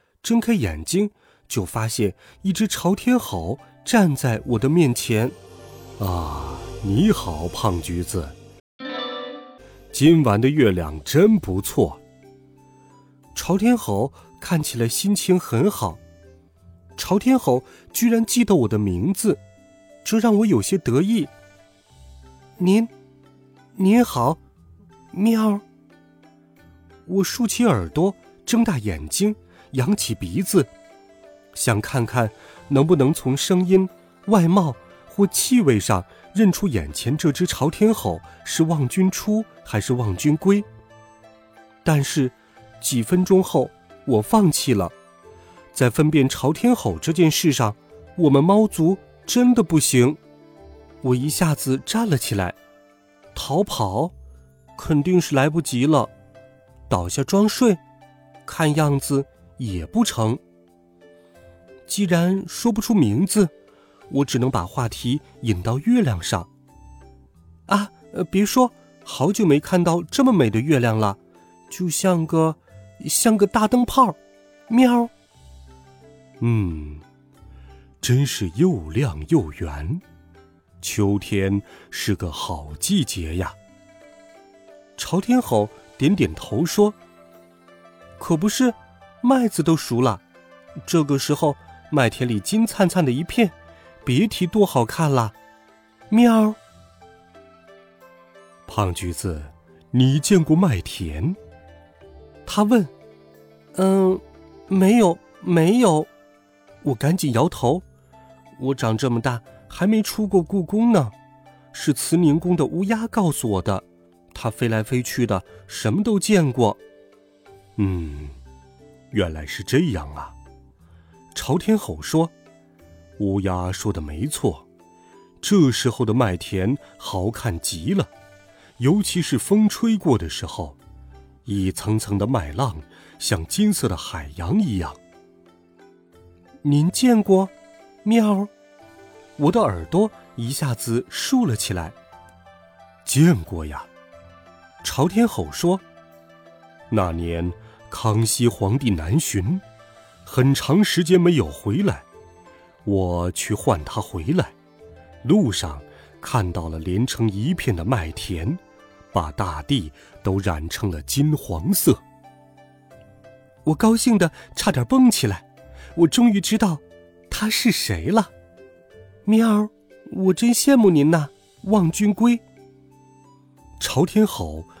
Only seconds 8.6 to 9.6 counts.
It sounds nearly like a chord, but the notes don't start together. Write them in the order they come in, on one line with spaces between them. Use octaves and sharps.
C4 D4 B3 E4 D5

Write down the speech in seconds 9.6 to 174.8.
今晚的月亮真不错。朝天吼看起来心情很好，朝天吼居然记得我的名字，这让我有些得意。您，您好，喵。我竖起耳朵，睁大眼睛，扬起鼻子。想看看能不能从声音、外貌或气味上认出眼前这只朝天吼是望君出还是望君归。但是几分钟后，我放弃了。在分辨朝天吼这件事上，我们猫族真的不行。我一下子站了起来，逃跑肯定是来不及了，倒下装睡，看样子也不成。既然说不出名字，我只能把话题引到月亮上。啊，呃，别说，好久没看到这么美的月亮了，就像个，像个大灯泡。喵。嗯，真是又亮又圆。秋天是个好季节呀。朝天吼点点头说：“可不是，麦子都熟了，这个时候。”麦田里金灿灿的一片，别提多好看了。喵。胖橘子，你见过麦田？他问。嗯，没有，没有。我赶紧摇头。我长这么大还没出过故宫呢，是慈宁宫的乌鸦告诉我的。它飞来飞去的，什么都见过。嗯，原来是这样啊。朝天吼说：“乌鸦说的没错，这时候的麦田好看极了，尤其是风吹过的时候，一层层的麦浪像金色的海洋一样。您见过？喵！我的耳朵一下子竖了起来。见过呀。”朝天吼说：“那年康熙皇帝南巡。”很长时间没有回来，我去唤他回来。路上看到了连成一片的麦田，把大地都染成了金黄色。我高兴的差点蹦起来，我终于知道他是谁了。喵，我真羡慕您呐，望君归。朝天吼